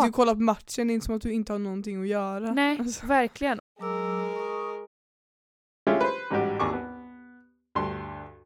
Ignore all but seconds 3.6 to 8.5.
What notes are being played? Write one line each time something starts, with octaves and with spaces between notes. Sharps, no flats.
F#3 G#3 A#4 D6 E6
C#6 D#6
G#3 A3 C#4 E4 F4 G4
B4 C5
A1 G#2 G3 F#4 G4
G#1 D#2 G#4 C#6 D6
B3
D2 G2 C6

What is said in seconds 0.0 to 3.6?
ah, och kollar på matchen, det är inte som att du inte har någonting att göra. nej Alltså, verkligen.